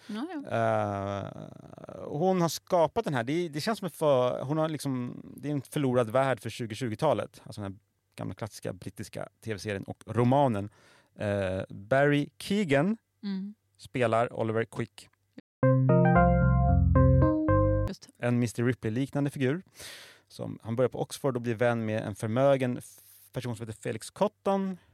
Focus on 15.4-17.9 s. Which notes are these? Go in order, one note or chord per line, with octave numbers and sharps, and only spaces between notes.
C3 C5
F3 A#4 D#5
G5
C2 C5 F5
C2
F2
C3 C5
D#4 C5
G1 C5